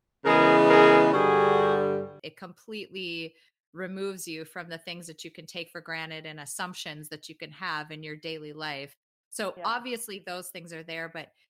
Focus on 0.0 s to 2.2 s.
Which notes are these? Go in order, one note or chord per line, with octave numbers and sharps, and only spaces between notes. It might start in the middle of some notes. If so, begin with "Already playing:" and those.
C#3 E3 G#3 B3 G#4 A#4
G#4 A#4
G2 D3 G3 F#4 G#4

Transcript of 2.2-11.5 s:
It completely removes you from the things that you can take for granted and assumptions that you can have in your daily life. So yeah. obviously those things are there, but